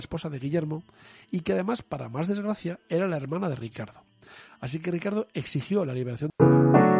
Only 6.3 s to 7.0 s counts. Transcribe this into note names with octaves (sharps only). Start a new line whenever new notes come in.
C#3 E3 B3
F#3 A3 D4 F#4